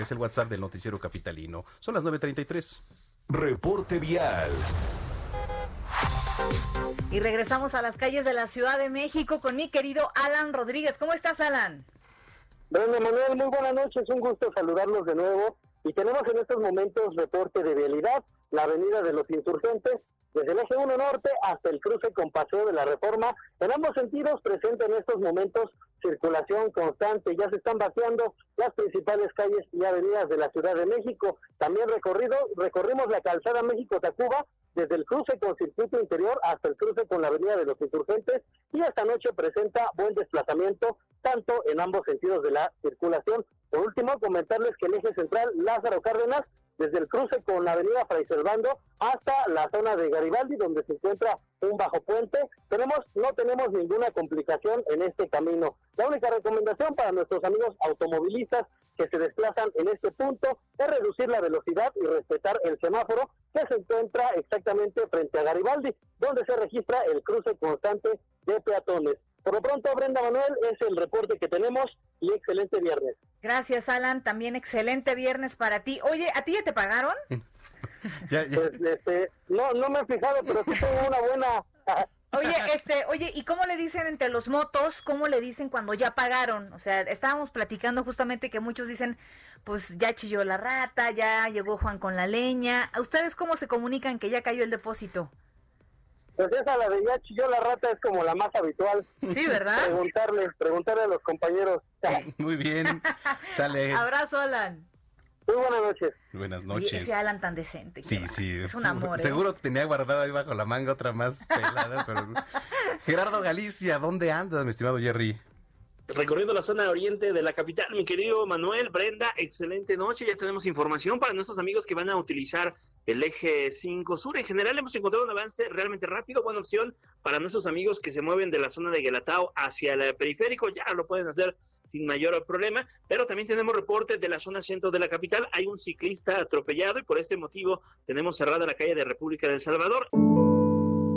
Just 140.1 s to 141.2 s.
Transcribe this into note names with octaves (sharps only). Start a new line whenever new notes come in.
G2 E3 A3 D4 A4
B4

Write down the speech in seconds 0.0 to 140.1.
Es el WhatsApp del Noticiero Capitalino. Son las 9.33. Reporte Vial. Y regresamos a las calles de la Ciudad de México con mi querido Alan Rodríguez. ¿Cómo estás, Alan? Brenda Manuel, muy buenas noches. Un gusto saludarlos de nuevo. Y tenemos en estos momentos reporte de vialidad, la avenida de los insurgentes, desde el eje 1 norte hasta el cruce con Paseo de la Reforma. En ambos sentidos presenta en estos momentos circulación constante. Ya se están vaciando las principales calles y avenidas de la Ciudad de México. También recorrido, recorrimos la calzada México-Tacuba desde el cruce con circuito interior hasta el cruce con la avenida de los insurgentes y esta noche presenta buen desplazamiento tanto en ambos sentidos de la circulación. Por último, comentarles que el eje central Lázaro Cárdenas, desde el cruce con la avenida Fray Servando hasta la zona de Garibaldi, donde se encuentra un bajo puente, tenemos, no tenemos ninguna complicación en este camino. La única recomendación para nuestros amigos automovilistas que se desplazan en este punto es reducir la velocidad y respetar el semáforo que se encuentra exactamente frente a Garibaldi, donde se registra el cruce constante de peatones. Por lo pronto, Brenda Manuel, es el reporte que tenemos y excelente viernes. Gracias, Alan. También excelente viernes para ti. Oye, ¿a ti ya te pagaron? ya, pues, este, no, no me he fijado, pero sí tengo una buena Oye, este, oye, ¿y cómo le dicen entre los motos? ¿Cómo le dicen cuando ya pagaron? O sea, estábamos platicando justamente que muchos dicen, pues ya chilló la rata, ya llegó Juan con la leña. ¿A ustedes cómo se comunican que ya cayó el depósito? Pues esa la de ya chilló la rata es como la más habitual. Sí, ¿verdad? Preguntarle, preguntarle a los compañeros. Muy bien. Sale. Abrazo, Alan. Muy buenas noches. Buenas noches. ese Alan tan decente. Sí, sí. Es un amor. ¿eh? Seguro tenía guardado ahí bajo la manga otra más pelada, pero... Gerardo Galicia, ¿dónde andas, mi estimado Jerry? Recorriendo la zona oriente de la capital, mi querido Manuel, Brenda, excelente noche. Ya tenemos información para nuestros amigos que van a utilizar el eje 5 sur. En general hemos encontrado un avance realmente rápido, buena opción para nuestros amigos que se mueven de la zona de Guelatao hacia el periférico. Ya lo pueden hacer sin mayor problema, pero también tenemos reportes de la zona centro de la capital. Hay un ciclista atropellado y por este motivo tenemos cerrada la calle de República del Salvador.